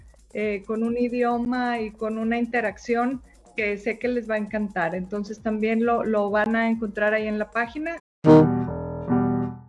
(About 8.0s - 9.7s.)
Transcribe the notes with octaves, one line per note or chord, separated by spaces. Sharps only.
E2 B2 D#3 G3
E1
E2 B2 G3